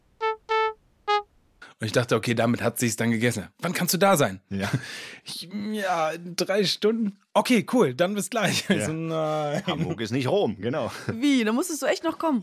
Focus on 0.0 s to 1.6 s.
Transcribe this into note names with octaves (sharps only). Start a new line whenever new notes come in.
A4
A4
G#4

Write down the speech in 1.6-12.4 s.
Und ich dachte, okay, damit hat sich's dann gegessen. Wann kannst du da sein? Ja. Ich, ja, in drei Stunden. Okay, cool, dann bis gleich. Ich so, nein. Hamburg ist nicht Rom, genau. Wie? Da musstest du echt noch kommen?